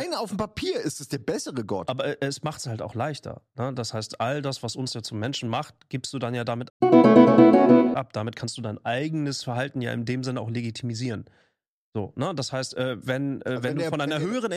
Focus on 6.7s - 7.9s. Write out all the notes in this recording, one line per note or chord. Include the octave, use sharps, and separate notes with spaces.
F#4
B3 E4
A3 C#4
B3 E4
A3 C#4
B3 E4
C#4 F#4
B3 E4